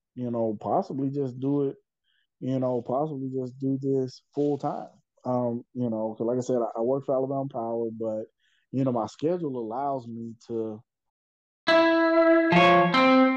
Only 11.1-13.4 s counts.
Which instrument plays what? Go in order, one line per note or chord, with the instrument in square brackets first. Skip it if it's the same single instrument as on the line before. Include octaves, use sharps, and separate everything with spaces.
[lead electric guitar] E4
F3 C#5
C4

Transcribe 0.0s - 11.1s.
you know possibly just do it, you know, possibly just do this full time. Um, you know, because like I said, I, I work for Alabama Power, but you know, my schedule allows me to